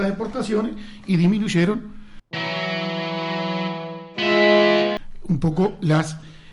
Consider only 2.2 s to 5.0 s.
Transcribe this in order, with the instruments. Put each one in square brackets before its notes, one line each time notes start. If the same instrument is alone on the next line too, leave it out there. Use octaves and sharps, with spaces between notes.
[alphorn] E3 [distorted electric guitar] F#3
[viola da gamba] G#3 [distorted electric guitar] B3 E5 [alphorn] F4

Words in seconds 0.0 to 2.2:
las exportaciones y disminuyeron